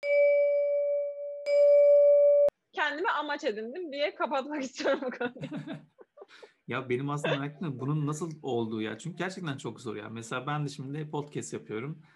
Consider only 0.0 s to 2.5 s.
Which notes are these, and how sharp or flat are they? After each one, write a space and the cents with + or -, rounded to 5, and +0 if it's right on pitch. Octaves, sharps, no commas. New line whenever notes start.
D5 -35
D5 -30